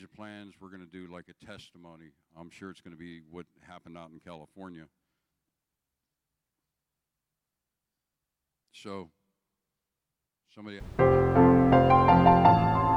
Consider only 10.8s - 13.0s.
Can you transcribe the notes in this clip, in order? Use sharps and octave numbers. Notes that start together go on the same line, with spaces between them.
F1 G4 C5
F2 C3 F3 F4 A4
F1 C5 F5
G5 C6
F2 C3 F3 F5 A5
F5 A5
A1 F5 A5
C6